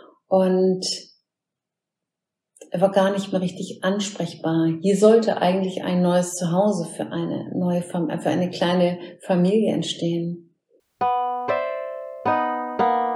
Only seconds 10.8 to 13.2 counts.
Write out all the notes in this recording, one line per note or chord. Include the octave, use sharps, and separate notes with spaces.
B3
C5 D5 E5
B3 D#4
A#3 B3